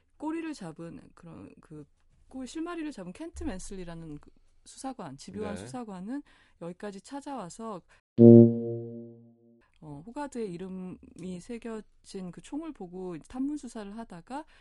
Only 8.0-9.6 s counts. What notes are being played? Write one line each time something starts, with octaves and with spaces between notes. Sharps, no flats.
A#2